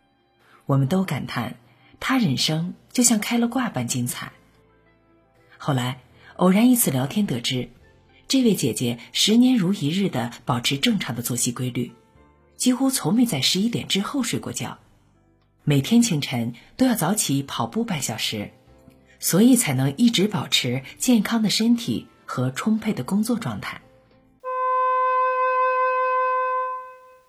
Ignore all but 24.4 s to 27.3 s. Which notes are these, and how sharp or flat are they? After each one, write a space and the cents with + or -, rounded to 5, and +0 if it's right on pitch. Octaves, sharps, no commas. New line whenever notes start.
C5 -40